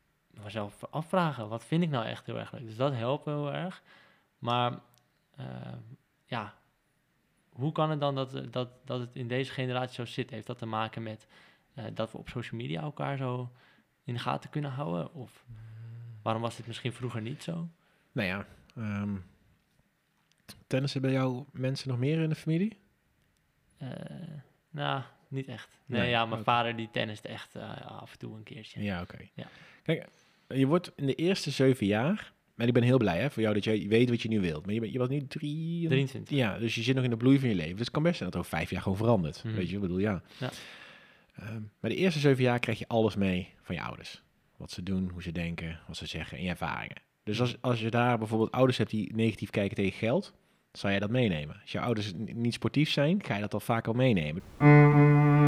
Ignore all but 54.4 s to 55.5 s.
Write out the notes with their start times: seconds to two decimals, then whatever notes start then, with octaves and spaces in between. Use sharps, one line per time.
54.62 D3
54.95 D3